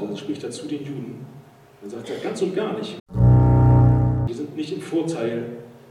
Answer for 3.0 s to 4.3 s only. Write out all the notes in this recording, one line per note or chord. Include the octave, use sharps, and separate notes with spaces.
B1 F#2